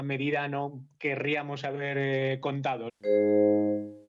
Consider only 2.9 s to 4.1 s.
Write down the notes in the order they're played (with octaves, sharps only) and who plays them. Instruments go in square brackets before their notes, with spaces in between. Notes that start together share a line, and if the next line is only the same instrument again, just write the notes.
[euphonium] G#2 [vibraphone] G#4 C5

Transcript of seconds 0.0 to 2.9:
medida no querríamos haber eh, contado,